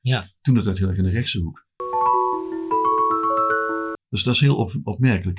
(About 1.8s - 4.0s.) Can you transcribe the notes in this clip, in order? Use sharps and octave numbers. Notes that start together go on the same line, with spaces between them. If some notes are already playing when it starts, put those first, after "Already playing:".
Already playing: F#4 B4 C#6
B4 A5
C#6
B5
F#4
E4
E4
A4 B5
C#6
A4
C#6
E4 E6
C#6
C#5
E6
A4 F#6
E4